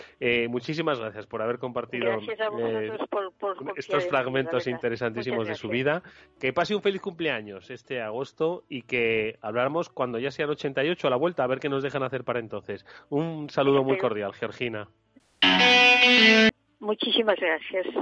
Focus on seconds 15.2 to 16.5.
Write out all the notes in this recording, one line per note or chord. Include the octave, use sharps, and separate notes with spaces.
F#2
B3
B3
A3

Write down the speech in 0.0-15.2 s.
Eh, muchísimas gracias por haber compartido eh, estos fragmentos interesantísimos de su vida. Que pase un feliz cumpleaños este agosto y que hablamos cuando ya sean 88 a la vuelta, a ver qué nos dejan hacer para entonces. Un saludo muy cordial, Georgina.